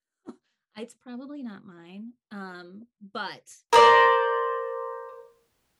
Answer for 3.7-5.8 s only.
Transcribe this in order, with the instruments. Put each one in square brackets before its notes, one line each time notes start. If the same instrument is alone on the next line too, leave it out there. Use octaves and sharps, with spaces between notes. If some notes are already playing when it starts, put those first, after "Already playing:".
[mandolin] A#4 C5 D5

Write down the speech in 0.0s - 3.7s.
It's probably not mine. Um, but